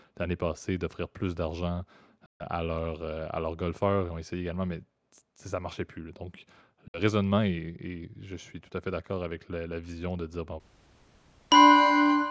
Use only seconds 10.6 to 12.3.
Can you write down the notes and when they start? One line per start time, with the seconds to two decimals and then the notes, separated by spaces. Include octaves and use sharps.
11.52 D4 G5 B5 C6 F#6